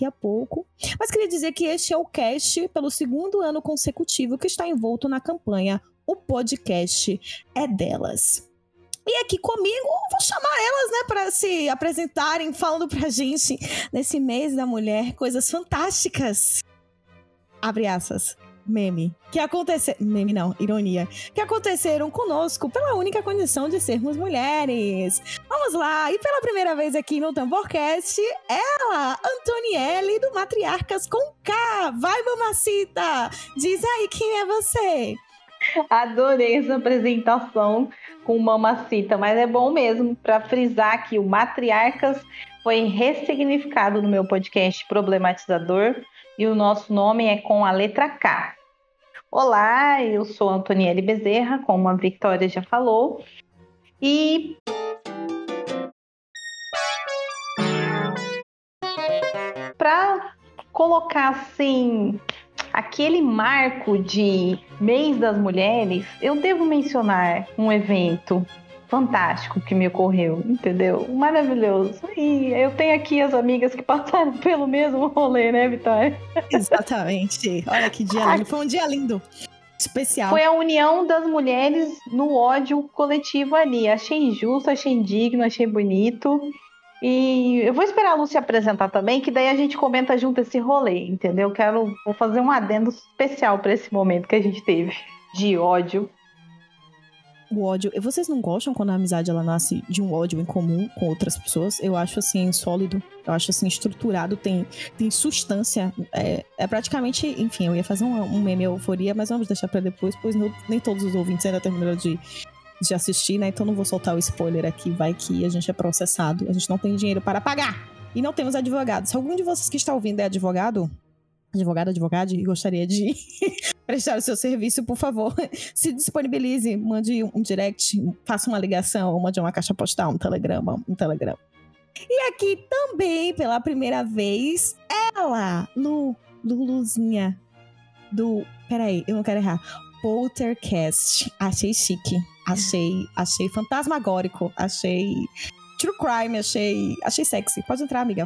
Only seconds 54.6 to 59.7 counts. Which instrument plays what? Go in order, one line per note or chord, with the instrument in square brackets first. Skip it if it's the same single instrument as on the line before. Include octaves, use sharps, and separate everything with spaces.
[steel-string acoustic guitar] G#4 A4 D5 D#5 F5 A#5
E3 G3 D4
G4
F#3 D4 F4 B4
F3 F#3 A#3 C4 D4
[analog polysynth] A#6
D5 E5 F#5 G#5 C#6 D6
C#5
D6
D#3 F#3 G#3 A4 A6
B4
[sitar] F#4
D#4
F3
C5
G3
C3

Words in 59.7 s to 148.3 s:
para colocar assim aquele marco de mês das mulheres, eu devo mencionar um evento fantástico que me ocorreu, entendeu? Maravilhoso. E eu tenho aqui as amigas que passaram pelo mesmo rolê, né, Vitória? Exatamente. Olha que dia lindo. Foi um dia lindo especial. Foi a união das mulheres no ódio coletivo ali. Achei injusto, achei indigno, achei bonito. E eu vou esperar a Lúcia apresentar também, que daí a gente comenta junto esse rolê, entendeu? Quero vou fazer um adendo especial para esse momento que a gente teve de ódio o ódio. Vocês não gostam quando a amizade ela nasce de um ódio em comum com outras pessoas? Eu acho assim sólido, eu acho assim estruturado, tem, tem substância. É, é praticamente, enfim, eu ia fazer um, um meme euforia, mas vamos deixar para depois, pois no, nem todos os ouvintes ainda terminaram de, de assistir, né? Então não vou soltar o spoiler aqui, vai que a gente é processado, a gente não tem dinheiro para pagar. E não temos advogados. Se algum de vocês que está ouvindo é advogado, advogado, advogado, e gostaria de prestar o seu serviço, por favor, se disponibilize, mande um direct, faça uma ligação, mande uma caixa postal, um telegrama, um telegrama. E aqui também, pela primeira vez, ela, Lu, Luluzinha, do. Peraí, eu não quero errar. Poltercast. Achei chique. Achei, achei fantasmagórico. Achei true crime. Achei, achei sexy. Pode entrar, amiga.